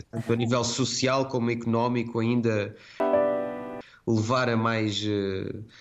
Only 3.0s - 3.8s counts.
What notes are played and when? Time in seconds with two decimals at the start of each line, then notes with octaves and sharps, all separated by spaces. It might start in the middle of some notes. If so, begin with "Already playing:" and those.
Already playing: B3 D4 G4 B4 E5
3.13 D5